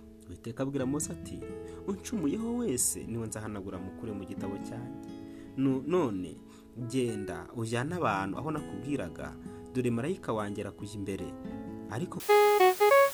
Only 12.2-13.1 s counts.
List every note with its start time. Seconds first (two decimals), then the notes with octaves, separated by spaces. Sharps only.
12.29 G#4
12.60 F#4
12.81 G#4
12.91 C#5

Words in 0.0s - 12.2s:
Witeka abwira mose ati uncumuyeho wese ni we nzahanagura mukure mu gitabo cyanjye. None genda ujyane abantu aho nakubwiraga dore marayika wanjye arakujya imbere. Ariko